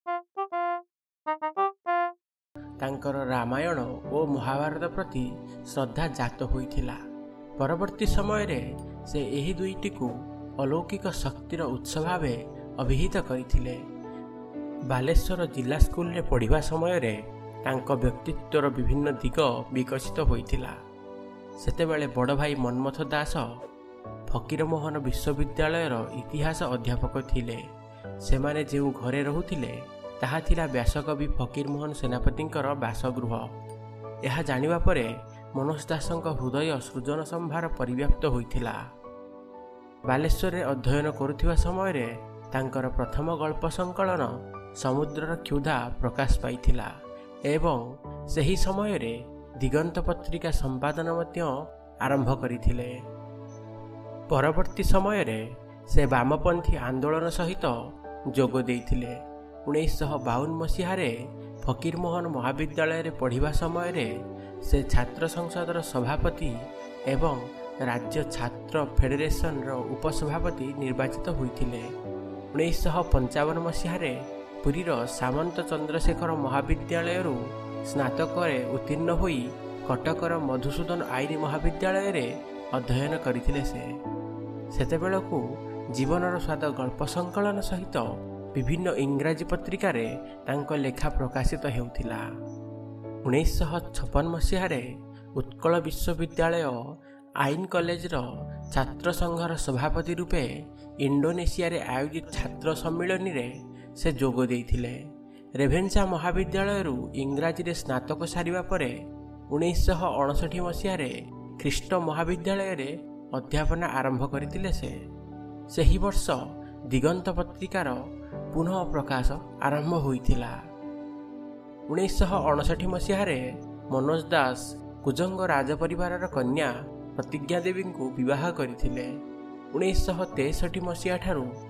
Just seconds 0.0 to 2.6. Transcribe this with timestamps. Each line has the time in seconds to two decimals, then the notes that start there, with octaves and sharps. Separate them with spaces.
0.07 F4
0.38 G4
0.53 F4
1.27 D#4
1.42 D#4
1.57 G4
1.87 F4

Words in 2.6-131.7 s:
ତାଙ୍କର ରାମାୟଣ ଓ ମହାଭାରତ ପ୍ରତି ଶ୍ରଦ୍ଧା ଜାତ ହୋଇଥିଲା। ପରବର୍ତ୍ତୀ ସମୟରେ ସେ ଏହି ଦୁଇଟିକୁ ଅଲୌକିକ ଶକ୍ତିର ଉତ୍ସ ଭାବେ ଅଭିହିତ କରିଥିଲେ ବାଲେଶ୍ୱର ଜିଲ୍ଲା ସ୍କୁଲରେ ପଢ଼ିବା ସମୟରେ ତାଙ୍କ ବ୍ୟକ୍ତିତ୍ୱର ବିଭିନ୍ନ ଦିଗ ବିକଶିତ ହୋଇଥିଲା ସେତେବେଳେ ବଡ଼ ଭାଇ ମନ୍ମଥ ଦାସ ଫକୀରମୋହନ ବିଶ୍ୱବିଦ୍ୟାଳୟର ଇତିହାସ ଅଧ୍ୟାପକ ଥିଲେ ସେମାନେ ଯେଉଁ ଘରେ ରହୁଥିଲେ ତାହା ଥିଲା ବ୍ୟାସକବି ଫକୀରମୋହନ ସେନାପତିଙ୍କର ବାସଗୃହ ଏହା ଜାଣିବା ପରେ ମନୋଜ ଦାସଙ୍କ ହୃଦୟ ସୃଜନ ସମ୍ଭାର ପରିବ୍ୟାପ୍ତ ହୋଇଥିଲା ବାଲେଶ୍ୱରରେ ଅଧ୍ୟୟନ କରୁଥିବା ସମୟରେ ତାଙ୍କର ପ୍ରଥମ ଗଳ୍ପ ସଂକଳନ ସମୁଦ୍ରର କ୍ଷୁଧା ପ୍ରକାଶ ପାଇଥିଲା ଏବଂ ସେହି ସମୟରେ ଦିଗନ୍ତ ପତ୍ରିକା ସମ୍ପାଦନ ମଧ୍ୟ ଆରମ୍ଭ କରିଥିଲେ। ପରବର୍ତ୍ତୀ ସମୟରେ ସେ ବାମପନ୍ଥୀ ଆନ୍ଦୋଳନ ସହିତ ଯୋଗ ଦେଇଥିଲେ। ଉଣେଇଶହ ବାଉନ ମସିହାରେ ଫକୀରମୋହନ ମହାବିଦ୍ୟାଳୟରେ ପଢ଼ିବା ସମୟରେ ସେ ଛାତ୍ର ସଂସଦର ସଭାପତି ଏବଂ ରାଜ୍ୟ ଛାତ୍ର ଫେଡେରେସନର ଉପସଭାପତି ନିର୍ବାଚିତ ହୋଇଥିଲେ। ଉଣେଇଶହ ପଞ୍ଚାବନ ମସିହାରେ ପୁରୀର ସାମନ୍ତ ଚନ୍ଦ୍ରଶେଖର ମହାବିଦ୍ୟାଳୟରୁ ସ୍ନାତକରେ ଉତ୍ତୀର୍ଣ୍ଣ ହୋଇ କଟକର ମଧୁସୂଦନ ଆଇନ ମହାବିଦ୍ୟାଳୟରେ ଅଧ୍ୟୟନ କରିଥିଲେ ସେ। ସେତେବେଳକୁ ଜୀବନର ସ୍ୱାଦ ଗଳ୍ପ ସଂକଳନ ସହିତ ବିଭିନ୍ନ ଇଂରାଜୀ ପତ୍ରିକାରେ ତାଙ୍କ ଲେଖା ପ୍ରକାଶିତ ହେଉଥିଲା। ଉଣେଇଶହ ଛପନ ମସିହାରେ ଉତ୍କଳ ବିଶ୍ୱବିଦ୍ୟାଳୟ ଆଇନ କଲେଜର ଛାତ୍ର ସଂଘର ସଭାପତି ରୂପେ ଇଣ୍ଡୋନେସିଆରେ ଆୟୋଜିତ ଛାତ୍ର ସମ୍ମିଳନୀରେ ସେ ଯୋଗ ଦେଇଥିଲେ ରେଭେନ୍ସା ମହାବିଦ୍ୟାଳୟରୁ ଇଂରାଜୀରେ ସ୍ନାତକ ସାରିବା ପରେ ଉଣେଇଶହ ଅଣଷଠି ମସିହାରେ ଖ୍ରୀଷ୍ଟ ମହାବିଦ୍ୟାଳୟରେ ଅଧ୍ୟାପନା ଆରମ୍ଭ କରିଥିଲେ ସେ। ସେହି ବର୍ଷ ଦିଗନ୍ତ ପତ୍ରିକାର ପୁନଃ ପ୍ରକାଶ ଆରମ୍ଭ ହୋଇଥିଲା। ଉଣେଇଶହ ଅଣଷଠି ମସିହାରେ ମନୋଜ ଦାସ କୁଜଙ୍ଗ ରାଜପରିବାରର କନ୍ୟା ପ୍ରତିଜ୍ଞା ଦେବୀଙ୍କୁ ବିବାହ କରିଥିଲେ। ଉଣେଇଶହ ତେଷଠି ମସିହା ଠାରୁ